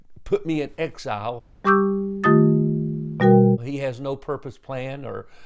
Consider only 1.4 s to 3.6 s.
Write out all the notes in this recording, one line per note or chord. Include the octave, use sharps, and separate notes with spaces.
G3 G4 C#6 D6 E6 G6
D#3 A3 F4 G4 D#6 A6
B2 G3 F#4 A#4 G5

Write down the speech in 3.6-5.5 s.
He has no purpose, plan, or